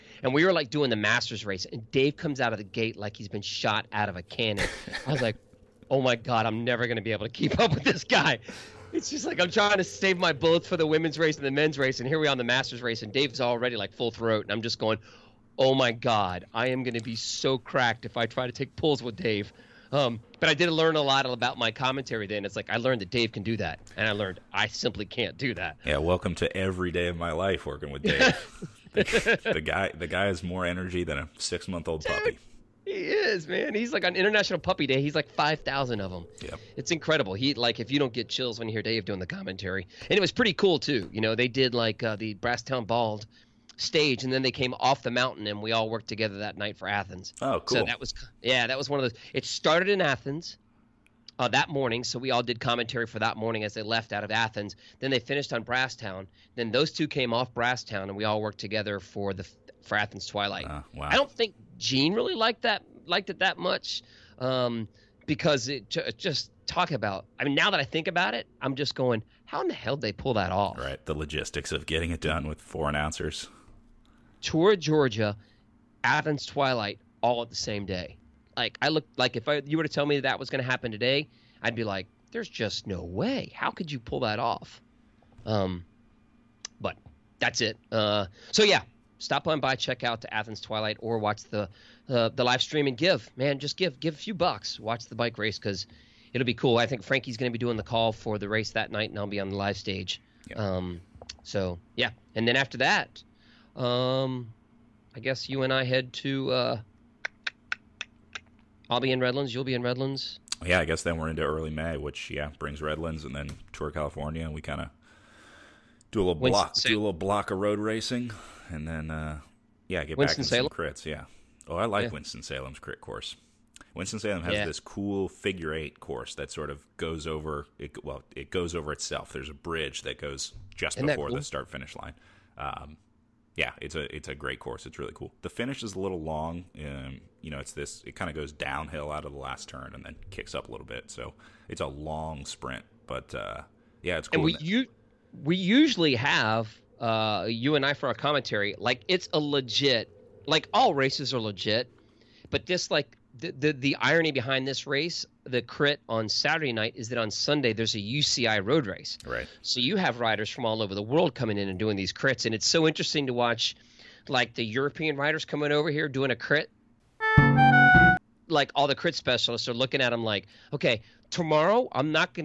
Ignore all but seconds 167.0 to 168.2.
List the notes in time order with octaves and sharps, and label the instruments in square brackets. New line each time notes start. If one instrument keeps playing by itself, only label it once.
[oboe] A4
[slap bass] C#3 A#3
[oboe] G5
F#5
[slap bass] B1 E3 F3